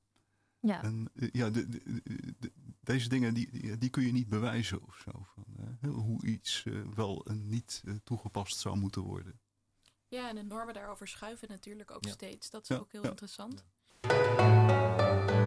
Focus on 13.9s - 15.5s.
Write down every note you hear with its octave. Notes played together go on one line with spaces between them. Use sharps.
B2
C#3 B4
B2
A2 F#4
F#2 C#4
G2 D5
A2 B4